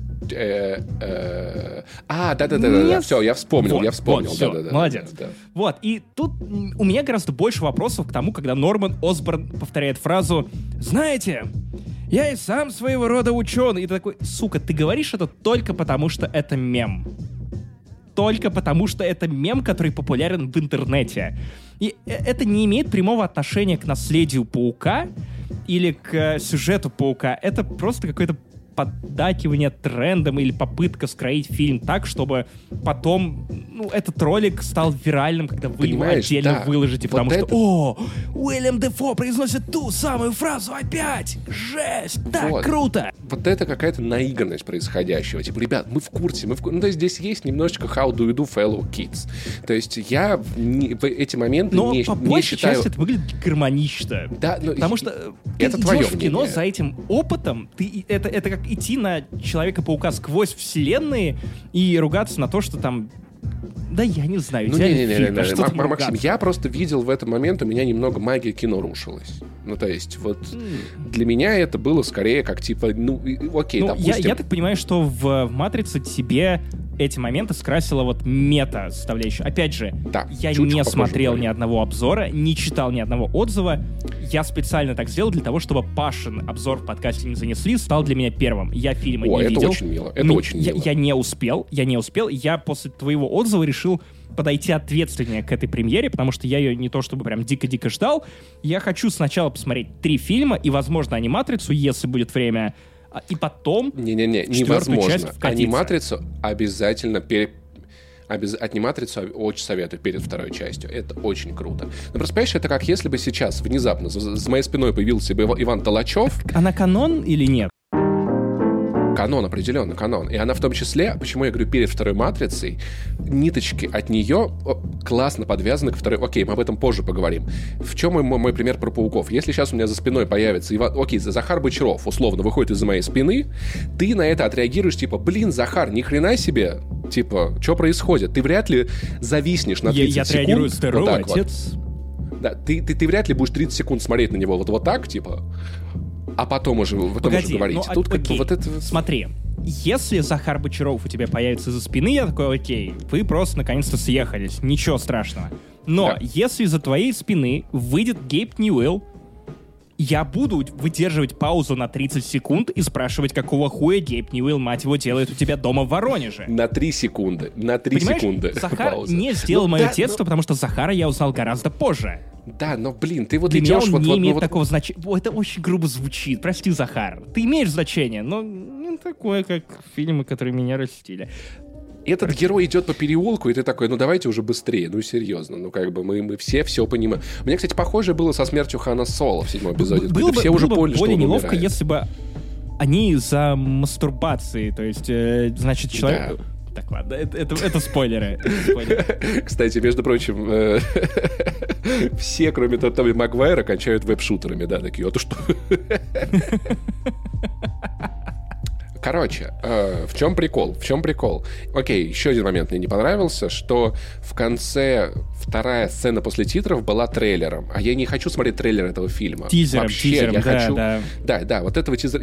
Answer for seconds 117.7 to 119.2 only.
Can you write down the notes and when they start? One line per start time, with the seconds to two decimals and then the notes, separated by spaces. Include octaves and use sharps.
117.93 G2 D#3 G3
118.26 A#2 G3 C4 D#4
118.59 G#2 E3 A3 C4 E4
118.94 A#2 F#3 A3 D4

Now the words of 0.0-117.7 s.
Э, э, а, да-да-да, все, я вспомнил, вот, я вспомнил. Вот, да, да, да, молодец. Да. Вот, и тут у меня гораздо больше вопросов к тому, когда Норман Осборн повторяет фразу «Знаете, я и сам своего рода ученый». И ты такой, сука, ты говоришь это только потому, что это мем. Только потому, что это мем, который популярен в интернете. И э, это не имеет прямого отношения к наследию паука или к сюжету паука. Это просто какой-то поддакивание трендам или попытка скроить фильм так, чтобы потом ну, этот ролик стал виральным, когда вы Понимаешь, его отдельно да. выложите, потому вот что «О, Уильям Дефо произносит ту самую фразу опять! Жесть! Так вот. круто!» Вот это какая-то наигранность происходящего. Типа, ребят, мы в курсе, мы в курсе. Ну, то есть здесь есть немножечко how do you do fellow kids. То есть я не, в эти моменты Но не, по не считаю... части это выглядит гармонично. Да, но Потому что это ты твое идешь в кино за этим опытом, ты, это, это как идти на Человека-паука сквозь вселенные и ругаться на то, что там да я не знаю. Ну, не, не, не, не, не, не. Максим, я просто видел в этот момент, у меня немного магия кино рушилась. Ну, то есть, вот mm. для меня это было скорее как типа, ну, окей, ну, допустим... Я, я так понимаю, что в, в «Матрице» тебе эти моменты скрасила вот мета составляющая. Опять же, Да, я не смотрел ни одного обзора, не читал ни одного отзыва. Я специально так сделал для того, чтобы Пашин обзор в подкасте не занесли, стал для меня первым. Я фильма О, не это видел. очень мило, это М- очень я, мило. я не успел, я не успел. Я после твоего отзыва решил подойти ответственнее к этой премьере, потому что я ее не то чтобы прям дико-дико ждал. Я хочу сначала посмотреть три фильма и, возможно, аниматрицу, если будет время, и потом Не-не-не, четвертую невозможно. часть вкатиться. Аниматрицу обязательно пере... обяз- Аниматрицу очень советую перед второй частью. Это очень круто. Ну, просто, понимаешь, это как если бы сейчас внезапно за, за моей спиной появился бы Ива- Иван Толачев, Она канон или нет?